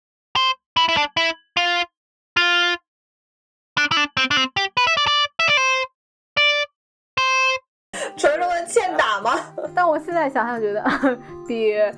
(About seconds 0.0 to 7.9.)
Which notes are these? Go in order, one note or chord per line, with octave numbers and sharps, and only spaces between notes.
C5
E4
E4
D4
E4
F4
F4
D4
E4
D4
C4
D4
C4
G4
B4
E5
D5
D5
E5
D5
C5
D5
C5